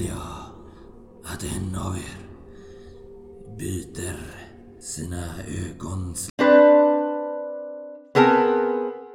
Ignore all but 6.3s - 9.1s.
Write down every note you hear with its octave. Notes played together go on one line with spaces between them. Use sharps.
C4 D4 B4
B3 C4 G#4 A#4 A5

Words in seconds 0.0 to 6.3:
jag att en av er byter sina ögons